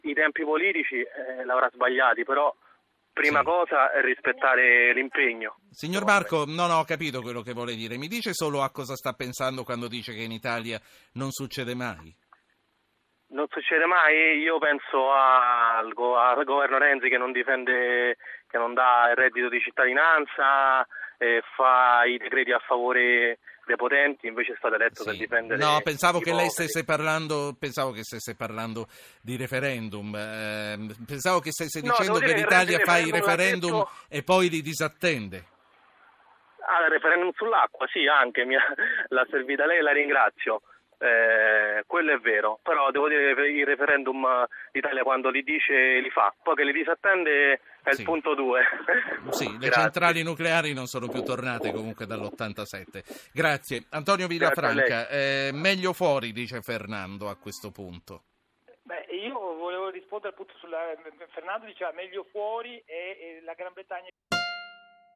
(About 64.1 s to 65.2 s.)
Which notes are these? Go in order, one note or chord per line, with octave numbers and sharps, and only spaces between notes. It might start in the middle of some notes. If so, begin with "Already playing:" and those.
F5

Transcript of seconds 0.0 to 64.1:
i tempi politici eh, l'avrà sbagliati, però prima Sì. cosa è rispettare l'impegno. Signor Marco, non ho capito quello che vuole dire. Mi dice solo a cosa sta pensando quando dice che in Italia non succede mai? Non succede mai, io penso al, go- al governo Renzi che non difende, che non dà il reddito di cittadinanza, e fa i decreti a favore dei potenti, invece è stato eletto per Sì. difendere No, pensavo che lei stesse parlando, pensavo che stesse parlando di referendum. ehm, pensavo che stesse No, dicendo che l'Italia fa i referendum detto- e poi li disattende. Ah, il referendum sull'acqua, sì, anche, mi ha, l'ha servita lei, la ringrazio. Eh, quello è vero, però devo dire che il referendum l'Italia quando li dice li fa, poi che li disattende è Sì. il punto due. Sì, le Grazie. centrali nucleari non sono più tornate comunque dall'87. Grazie. Antonio Villafranca, eh, meglio fuori, dice Fernando a questo punto. Rispondere appunto sulla Fernando diceva meglio fuori e, e, la Gran Bretagna